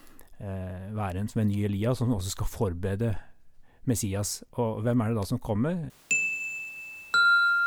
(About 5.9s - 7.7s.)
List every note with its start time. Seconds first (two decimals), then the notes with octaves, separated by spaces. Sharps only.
6.11 E7
7.14 F6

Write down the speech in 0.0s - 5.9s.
eh, være en som en ny Elia, som også skal forberede Messias. Og hvem er det da som kommer?